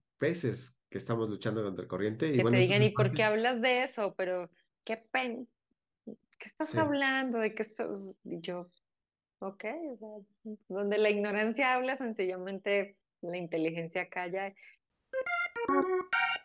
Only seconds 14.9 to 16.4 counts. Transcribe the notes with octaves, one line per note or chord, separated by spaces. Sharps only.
C5
F5
A#4
C#4 F#4
F#4
F#5 G5 A#5 F6